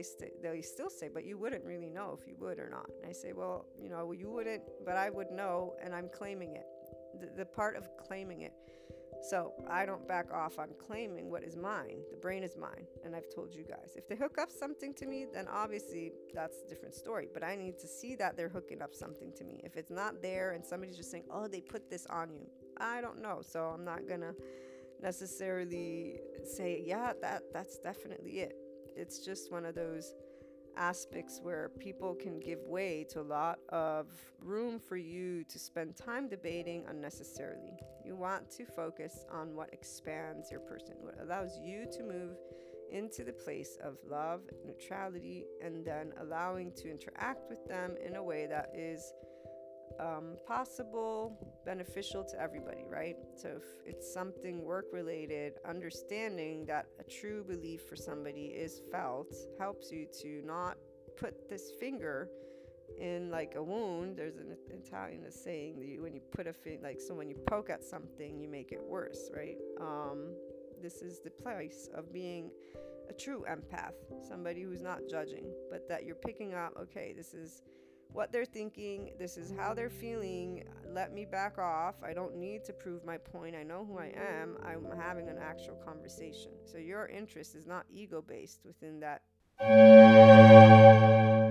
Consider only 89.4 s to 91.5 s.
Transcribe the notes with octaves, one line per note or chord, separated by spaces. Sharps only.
A2 C#5 G5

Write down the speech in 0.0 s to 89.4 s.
st- they still say, "But you wouldn't really know if you would or not." And I say, "Well, you know, you wouldn't, but I would know, and I'm claiming it. The, part of claiming it." So I don't back off on claiming what is mine. The brain is mine. And I've told you guys. If they hook up something to me, then obviously that's a different story. But I need to see that they're hooking up something to me. If it's not there and somebody's just saying, oh, they put this on you, I don't know. So I'm not going to necessarily say, yeah, that that's definitely it. It's just one of those aspects where people can give way to a lot of room for you to spend time debating unnecessarily. You want to focus on what expands your person, what allows you to move into the place of love, neutrality, and then allowing to interact with them in a way that is um, possible, beneficial to everybody, right? So if it's something work related, understanding that a true belief for somebody is felt helps you to not put this finger in like a wound. There's an Italian saying that you, when you put a finger, like so when you poke at something, you make it worse, right? Um, this is the place of being a true empath, somebody who's not judging, but that you're picking up, okay, this is what they're thinking. This is how they're feeling. Let me back off. I don't need to prove my point. I know who I am. I'm having an actual conversation. So your interest is not ego based within that